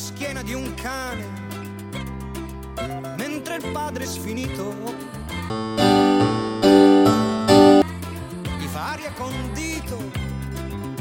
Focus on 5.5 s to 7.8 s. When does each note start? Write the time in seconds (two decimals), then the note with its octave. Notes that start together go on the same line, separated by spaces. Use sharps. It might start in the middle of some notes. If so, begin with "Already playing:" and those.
Already playing: A2
5.78 G3 B3 D4
6.20 A2
6.62 G3 B3 D4
7.05 A2 E5
7.48 G3 B3 D4 A5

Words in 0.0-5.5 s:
schiena di un cane, mentre il padre sfinito